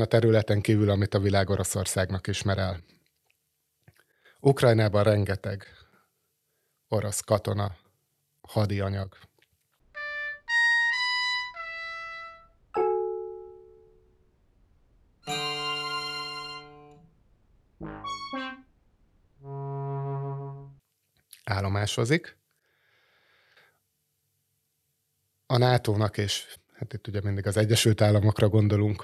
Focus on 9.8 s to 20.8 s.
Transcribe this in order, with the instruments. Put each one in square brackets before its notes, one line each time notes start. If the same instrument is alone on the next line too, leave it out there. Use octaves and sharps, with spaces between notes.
[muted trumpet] D5
A#5
B5
E5
[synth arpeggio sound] F#4 A4 G#5 E6
[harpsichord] D3 G5 D#6 [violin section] C6 F6
[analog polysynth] G#1
C#6
C4
[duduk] C#3